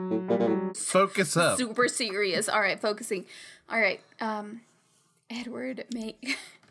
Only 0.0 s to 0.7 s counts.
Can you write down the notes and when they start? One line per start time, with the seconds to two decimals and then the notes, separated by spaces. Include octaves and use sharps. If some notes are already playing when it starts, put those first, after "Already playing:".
Already playing: F#3
0.10 A2
0.28 A#2 G3
0.40 A#2
0.47 A2 F#3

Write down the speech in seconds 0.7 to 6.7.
Focus up. super serious. All right, focusing. All right, um, Edward make